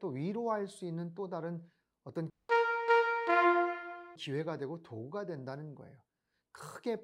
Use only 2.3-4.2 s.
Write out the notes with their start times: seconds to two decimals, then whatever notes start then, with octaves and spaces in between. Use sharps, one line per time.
2.50 A#4
2.89 A#4
3.28 F4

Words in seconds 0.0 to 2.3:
또 위로할 수 있는 또 다른 어떤